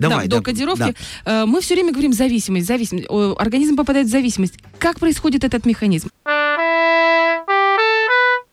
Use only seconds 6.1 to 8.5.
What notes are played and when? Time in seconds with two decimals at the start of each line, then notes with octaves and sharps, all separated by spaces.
6.27 D4
6.57 E4
7.48 G4
7.78 A4
8.08 B4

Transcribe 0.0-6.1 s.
да, до кодировки? Э, Мы все время говорим зависимость, зависимость. Организм попадает в зависимость. Как происходит этот механизм?